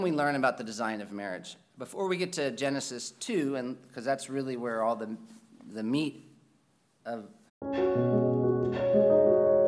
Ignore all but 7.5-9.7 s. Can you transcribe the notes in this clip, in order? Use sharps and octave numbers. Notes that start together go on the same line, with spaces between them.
C#4
F#4
B2
G#3
C#4
F#4
F#4
C#5
G#3
D#4
F#4
C#5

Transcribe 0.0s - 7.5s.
we learn about the design of marriage? Before we get to Genesis 2, and because that's really where all the, the meat of,